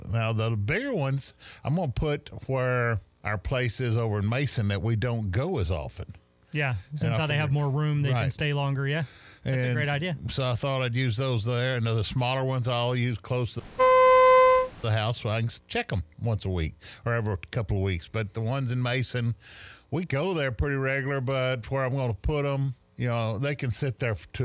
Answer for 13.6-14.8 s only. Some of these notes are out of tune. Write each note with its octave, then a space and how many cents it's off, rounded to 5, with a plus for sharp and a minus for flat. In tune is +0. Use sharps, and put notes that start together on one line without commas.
C5 -35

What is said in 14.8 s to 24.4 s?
the house so I can check them once a week or every couple of weeks. But the ones in Mason, we go there pretty regular. But where I'm going to put them, you know, they can sit there for two